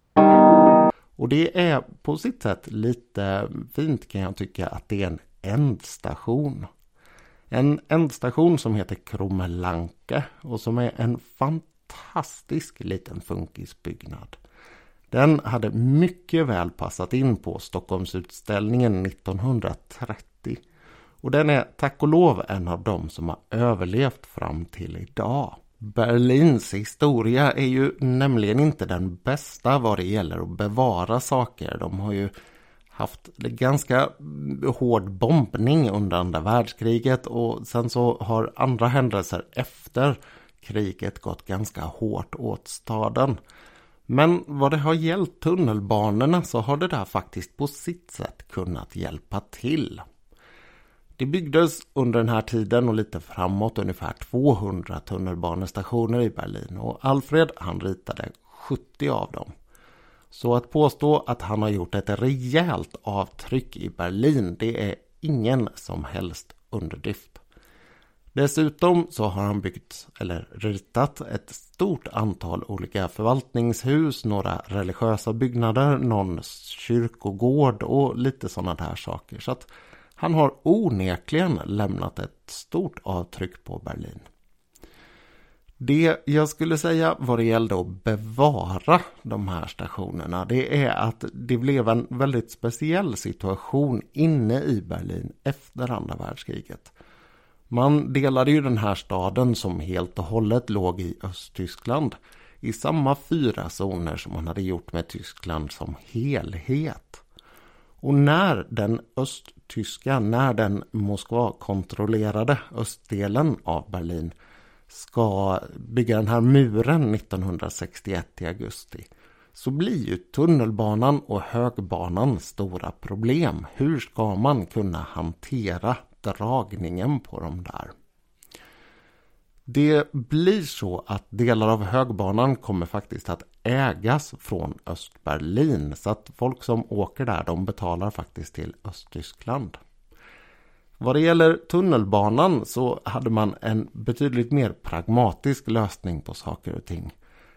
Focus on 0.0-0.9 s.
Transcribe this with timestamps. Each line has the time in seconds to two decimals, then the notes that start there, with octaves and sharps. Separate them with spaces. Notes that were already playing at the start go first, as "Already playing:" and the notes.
0.16 D#3 G3
0.33 B3
0.50 E3
0.66 D#4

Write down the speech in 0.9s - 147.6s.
Och det är på sitt sätt lite fint kan jag tycka att det är en ändstation. En ändstation som heter Kromelanke och som är en fantastisk fantastisk liten funkisbyggnad. Den hade mycket väl passat in på Stockholmsutställningen 1930. Och den är tack och lov en av dem som har överlevt fram till idag. Berlins historia är ju nämligen inte den bästa vad det gäller att bevara saker. De har ju haft ganska hård bombning under andra världskriget och sen så har andra händelser efter kriget gått ganska hårt åt staden. Men vad det har gällt tunnelbanorna så har det där faktiskt på sitt sätt kunnat hjälpa till. Det byggdes under den här tiden och lite framåt ungefär 200 tunnelbanestationer i Berlin och Alfred han ritade 70 av dem. Så att påstå att han har gjort ett rejält avtryck i Berlin det är ingen som helst underdrift. Dessutom så har han byggt eller ritat ett stort antal olika förvaltningshus, några religiösa byggnader, någon kyrkogård och lite sådana där saker. Så att han har onekligen lämnat ett stort avtryck på Berlin. Det jag skulle säga vad det gällde att bevara de här stationerna det är att det blev en väldigt speciell situation inne i Berlin efter andra världskriget. Man delade ju den här staden som helt och hållet låg i Östtyskland i samma fyra zoner som man hade gjort med Tyskland som helhet. Och när den östtyska, när den Moskva-kontrollerade östdelen av Berlin ska bygga den här muren 1961 i augusti så blir ju tunnelbanan och högbanan stora problem. Hur ska man kunna hantera dragningen på de där? Det blir så att delar av högbanan kommer faktiskt att ägas från Östberlin. Så att folk som åker där de betalar faktiskt till Östtyskland. Vad det gäller tunnelbanan så hade man en betydligt mer pragmatisk lösning på saker och ting.